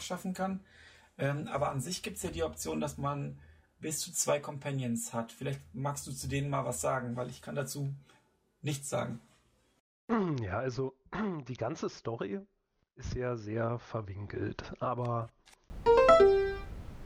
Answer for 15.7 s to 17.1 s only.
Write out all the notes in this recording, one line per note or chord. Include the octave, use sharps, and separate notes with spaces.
A#4
C5
E5
G4